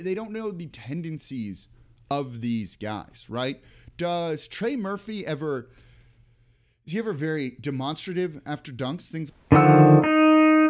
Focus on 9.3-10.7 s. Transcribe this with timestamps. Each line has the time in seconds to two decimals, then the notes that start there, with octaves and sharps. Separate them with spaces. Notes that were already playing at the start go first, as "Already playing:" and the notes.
9.52 D3 D#3 F3 F#5 E6
10.04 D#4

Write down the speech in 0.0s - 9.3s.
they don't know the tendencies of these guys, right? Does Trey Murphy ever is he ever very demonstrative after dunks, things